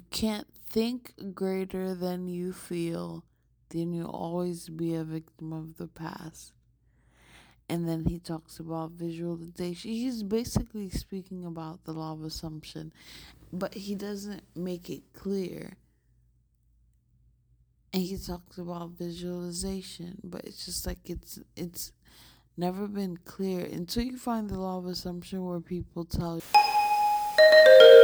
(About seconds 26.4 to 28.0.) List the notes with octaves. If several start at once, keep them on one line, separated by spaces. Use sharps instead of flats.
G#5
D#5
D#5
C5
A#4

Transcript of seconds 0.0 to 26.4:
can't think greater than you feel, then you'll always be a victim of the past. And then he talks about visualization. He's basically speaking about the law of assumption, but he doesn't make it clear. And he talks about visualization, but it's just like it's it's never been clear until you find the law of assumption where people tell